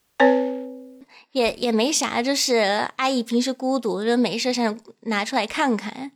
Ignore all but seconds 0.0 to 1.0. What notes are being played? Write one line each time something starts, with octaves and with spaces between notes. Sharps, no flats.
C4 B4 C#5 G#5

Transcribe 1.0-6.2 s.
也也没啥，就是阿姨平时孤独，就没事想拿出来看看。